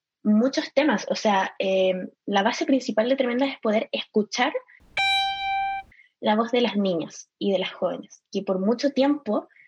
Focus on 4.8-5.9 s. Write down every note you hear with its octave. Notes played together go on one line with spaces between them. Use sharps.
G5